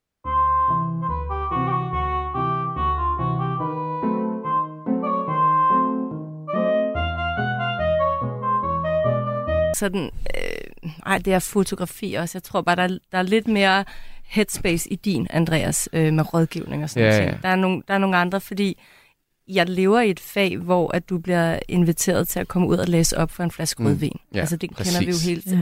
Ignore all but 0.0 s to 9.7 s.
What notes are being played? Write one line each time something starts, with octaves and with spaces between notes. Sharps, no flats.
D2 C5
C3 E3
C5
D2 B4
G4
C3 E3 F#4
G4
F#4
D2 F#4
C3 E3 G4
D2 F#4
F4
C3 E3 F#4
G4
D#3 B4
F#3 A3 C4
D#3 C5
F#3 A3 C4
D5
C#5
D#3 C5
F#3 A3 C4
D#3
D5
F#3 A3 C4 D#5
E2 F5
F5
B2 G#3 F#5
F5
E2 D#5
C#5
B2 G#3
C5
E2 C#5
D#5
B2 G#3 D5
D5
E2 D#5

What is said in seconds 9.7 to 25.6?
Sådan, øh, ej, det er fotografi også. Jeg tror bare, der er, der er lidt mere headspace i din, Andreas, øh, med rådgivning og sådan Ja, noget. ja. Der, er nogle, der er nogle andre, fordi jeg lever i et fag, hvor at du bliver inviteret til at komme ud og læse op for en flaske Mm. rødvin. Ja, altså det præcis. kender vi jo helt Ja.